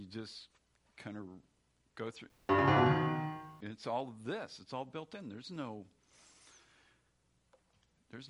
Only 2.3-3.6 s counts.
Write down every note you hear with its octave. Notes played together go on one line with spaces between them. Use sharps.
G2
C#3
G#2
B2
D#3